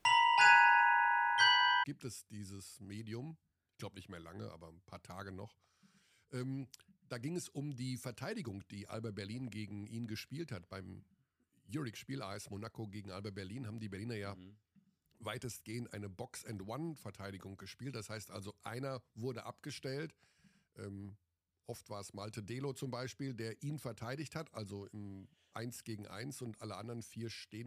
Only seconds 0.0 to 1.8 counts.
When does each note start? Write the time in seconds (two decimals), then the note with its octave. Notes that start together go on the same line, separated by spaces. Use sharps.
0.05 A#5 B5 B6 F7
0.38 G#5 A#5 F#6 G#6 B6 D#7
1.38 B5 G6 B6 G7